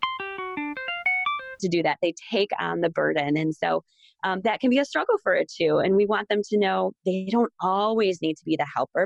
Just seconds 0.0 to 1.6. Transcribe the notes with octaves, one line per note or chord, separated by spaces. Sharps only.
C6
G4
F#4
D4
C5
F5
F#5
D6
C5